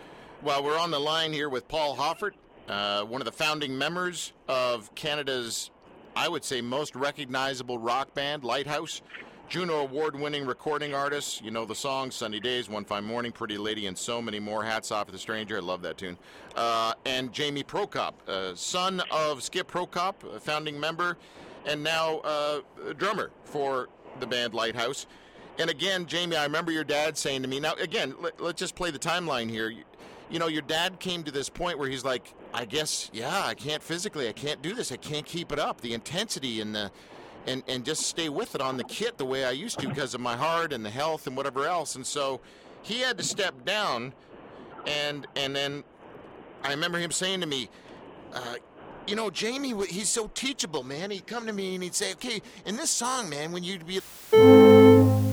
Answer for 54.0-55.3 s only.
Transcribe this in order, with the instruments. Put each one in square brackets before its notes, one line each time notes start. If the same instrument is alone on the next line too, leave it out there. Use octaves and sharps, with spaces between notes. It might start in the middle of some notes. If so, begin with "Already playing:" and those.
[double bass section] G#2 C4 [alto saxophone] A4